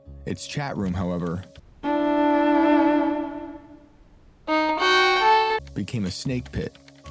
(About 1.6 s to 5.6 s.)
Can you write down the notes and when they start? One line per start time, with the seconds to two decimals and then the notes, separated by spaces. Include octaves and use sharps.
1.83 D4 E4
4.48 D#4
4.79 F#4 G5
5.21 A4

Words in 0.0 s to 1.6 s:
Its chat room, however,